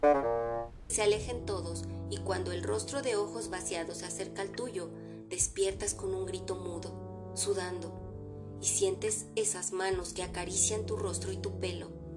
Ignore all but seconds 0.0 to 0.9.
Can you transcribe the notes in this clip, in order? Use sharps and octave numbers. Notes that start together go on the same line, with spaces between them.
D3
C#3
A#2